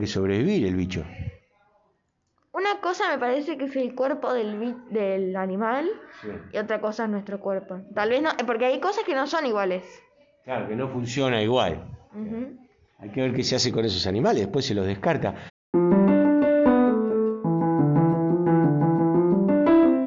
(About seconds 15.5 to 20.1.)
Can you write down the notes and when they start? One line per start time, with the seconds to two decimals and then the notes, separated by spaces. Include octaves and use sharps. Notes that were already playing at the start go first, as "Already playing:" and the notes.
15.74 F3
15.91 G3
16.08 D4
16.25 D4
16.42 D4
16.66 B3
16.88 A3
17.10 A3
17.44 E3
17.61 E3
17.79 D3
17.96 E3
18.12 E3
18.30 F3
18.46 E3
18.64 D3
18.81 E3
18.98 E3
19.14 F3
19.32 G3
19.48 D4
19.66 E4
19.83 C4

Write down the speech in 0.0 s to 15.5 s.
que sobrevivir el bicho. Una cosa me parece que es el cuerpo del, del animal Sí. y otra cosa es nuestro cuerpo. Tal vez no, porque hay cosas que no son iguales. Claro, que no funciona igual. Ujú. Hay que ver qué se hace con esos animales, después se los descarta.